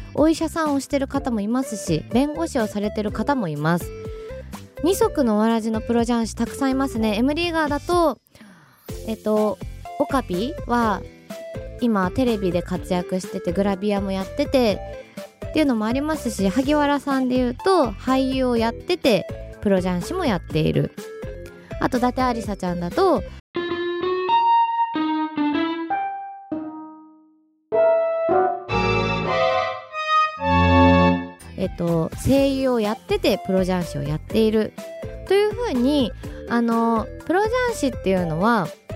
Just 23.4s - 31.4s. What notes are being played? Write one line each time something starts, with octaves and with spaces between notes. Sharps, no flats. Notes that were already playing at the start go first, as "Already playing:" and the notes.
F4
F4
F#4
A#5
D#4
D4
E4
G5
D#4
A4 A#4 E5
F4 F#4 D5
A1 F#3 G#4 A#4 D6 E6
C5 D#5 E5 F#5 C6 D6
D#5 D#6
F2 C#5 A5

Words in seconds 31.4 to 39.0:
えっと、声優をやっててプロ雀士をやっているというふうにあのプロ雀士っていうのは